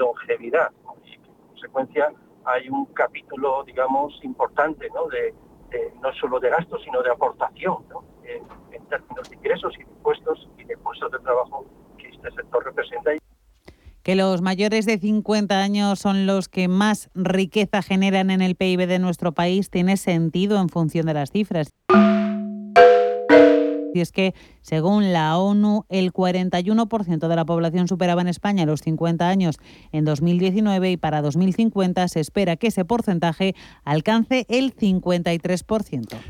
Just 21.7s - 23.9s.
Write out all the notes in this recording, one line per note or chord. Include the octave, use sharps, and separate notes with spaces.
G#3 F#4
G#4 B4 F5
D4 A#4 B4 D#5 E5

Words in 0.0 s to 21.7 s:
longevidad consecuencia hay un capítulo, digamos, importante, ¿no? De, no solo de gastos, sino de aportación. en, en términos de ingresos y de impuestos y de puestos de trabajo que este sector representa que los mayores de 50 años son los que más riqueza generan en el PIB de nuestro país tiene sentido en función de las cifras.